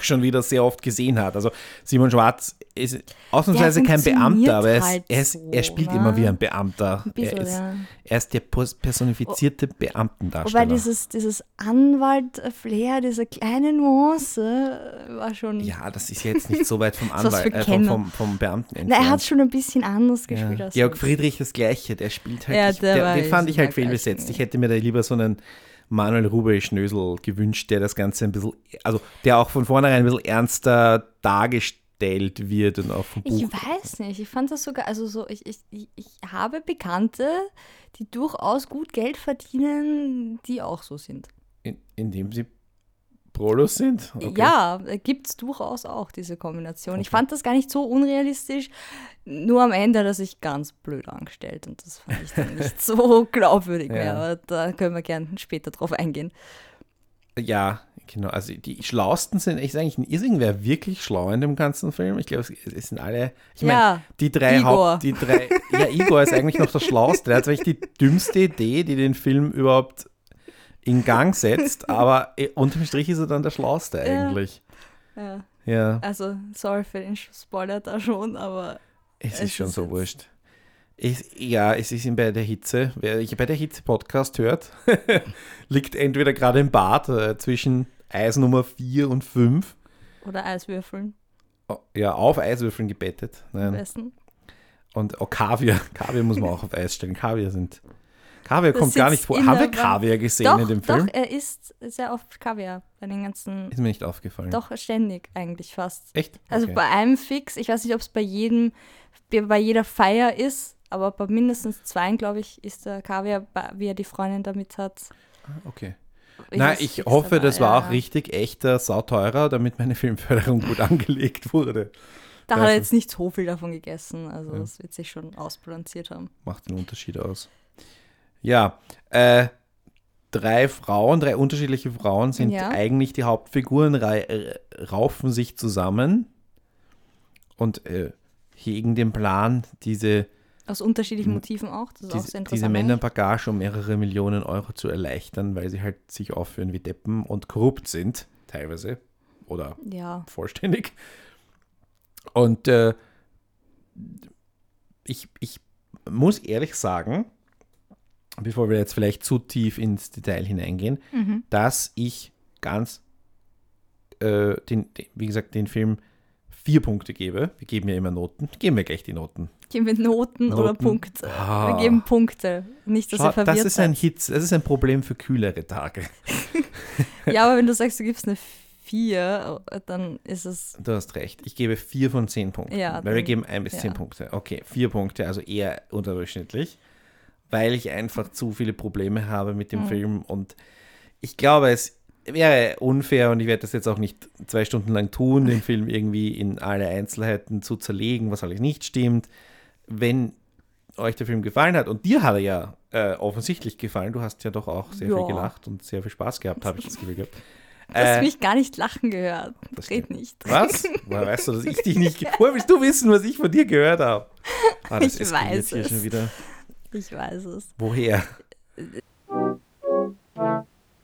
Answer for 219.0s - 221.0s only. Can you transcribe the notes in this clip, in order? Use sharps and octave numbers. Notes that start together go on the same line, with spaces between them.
B2 F#3 B3 D#4 G4
G3 C4 F4 G#4 C#5
C#3 E3 A3